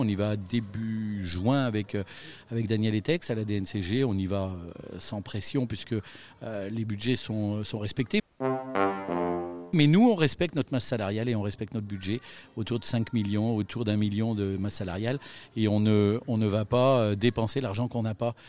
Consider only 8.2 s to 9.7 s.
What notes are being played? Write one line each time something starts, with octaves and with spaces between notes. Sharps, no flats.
C3
G2
F2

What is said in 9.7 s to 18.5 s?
Mais nous, on respecte notre masse salariale et on respecte notre budget autour de 5 millions, autour d'un million de masse salariale. Et on ne, on ne va pas dépenser l'argent qu'on n'a pas.